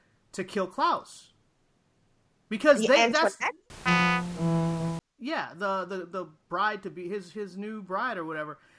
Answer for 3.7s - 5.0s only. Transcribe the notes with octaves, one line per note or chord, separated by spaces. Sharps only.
F3 B3
E3